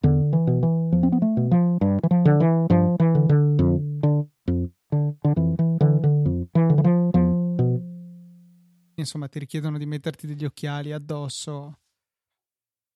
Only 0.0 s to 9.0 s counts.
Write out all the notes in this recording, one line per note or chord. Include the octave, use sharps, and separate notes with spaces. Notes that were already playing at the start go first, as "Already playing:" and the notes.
E2 D3
E3
B2
E3
E2 F3
C4
B3
A3
B2
F3
G2
E3
F3
D3
E3
G2 F3
E3
D3
D3
F2
D3
F2
D3
D3
F2 E3
E3
D3 E3
D3
F2
E3
D3
E3
F3
E2 F3
B2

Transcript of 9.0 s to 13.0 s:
insomma ti richiedono di metterti degli occhiali addosso,